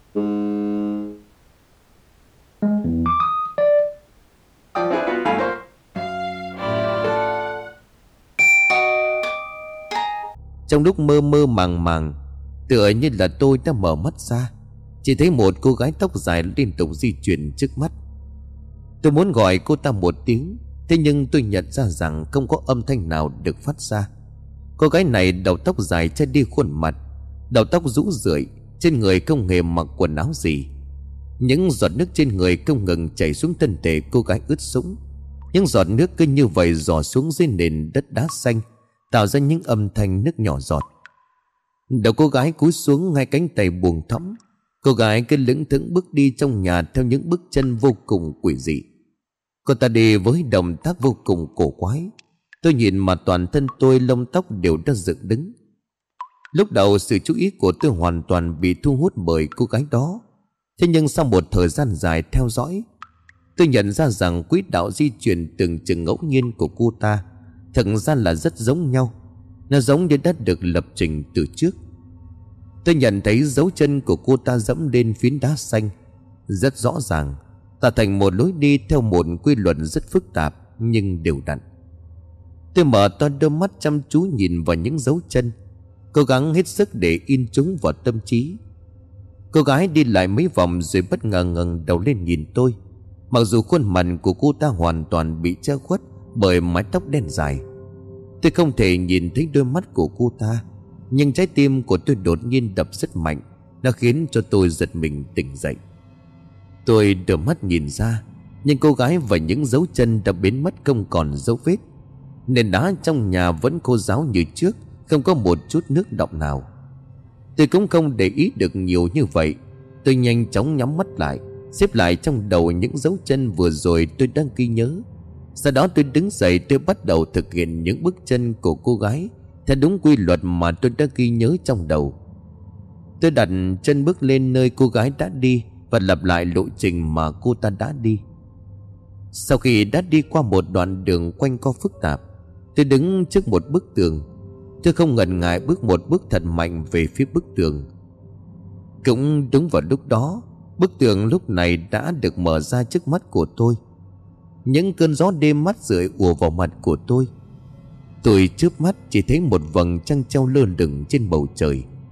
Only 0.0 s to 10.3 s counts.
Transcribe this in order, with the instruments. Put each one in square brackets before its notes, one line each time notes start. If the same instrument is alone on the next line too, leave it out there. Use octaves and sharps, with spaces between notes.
[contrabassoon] G#2
[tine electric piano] G#3
E2
D6
D#6
D5
[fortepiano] F3 D5 G5 D#6
C4 D4 E4 G#4 B4
B3 F4 F#4 B4
G2 B2 A3 F5 G#5 B5
A#2 A#3 C5 C#6
[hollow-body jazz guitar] F#2 [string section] F5
[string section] A1 E4 G4 [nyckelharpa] F4 D5
[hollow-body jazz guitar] A4 A5 [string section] F#5
[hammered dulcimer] G5 [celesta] D7
[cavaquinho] F#4 [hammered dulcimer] D#5
[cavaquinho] D6
G#4 A#5